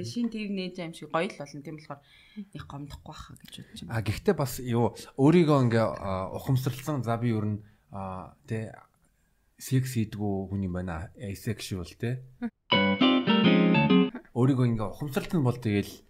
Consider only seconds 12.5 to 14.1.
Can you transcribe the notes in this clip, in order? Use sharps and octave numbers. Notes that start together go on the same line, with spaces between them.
G2 F#3 B4 C#5 B5
C4 D#4 F4 G4 D5
G3 A3 A#4
F3 G#3 C4 C#4 D#4
D2 C#5 A5
F#3 C4 G#4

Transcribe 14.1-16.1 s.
өөрийгөө ингээ ухамсарлсан бол тэгэл